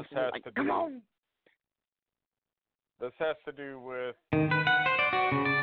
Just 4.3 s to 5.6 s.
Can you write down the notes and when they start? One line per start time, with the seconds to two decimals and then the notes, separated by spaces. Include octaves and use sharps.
4.33 D#3
4.51 B4
4.67 F#5
4.86 C5
4.99 D5
5.13 F#4
5.32 C#3
5.45 D5